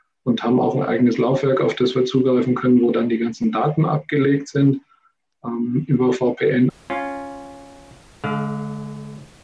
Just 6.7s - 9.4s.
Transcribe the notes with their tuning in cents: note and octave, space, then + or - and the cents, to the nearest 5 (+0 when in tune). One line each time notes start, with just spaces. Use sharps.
C#4 +0 F4 +0
D3 -30 G#3 +30 F5 +15